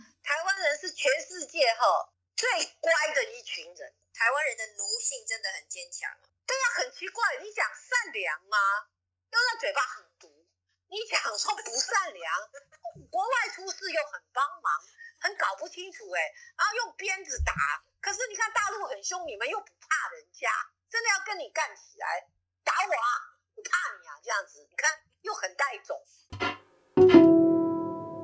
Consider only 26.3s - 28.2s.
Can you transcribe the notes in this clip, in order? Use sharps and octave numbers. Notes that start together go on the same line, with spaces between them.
F#4
E4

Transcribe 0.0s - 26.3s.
台湾人是全世界哈最乖的一群人，台湾人的奴性真的很坚强。对啊，很奇怪，你讲善良吗？又那嘴巴很毒。你讲说不善良，国外出事又很帮忙，很搞不清楚哎。然后用鞭子打，可是你看大陆很凶，你们又不怕人家，真的要跟你干起来，打我啊，不怕你啊，这样子，你看又很带种，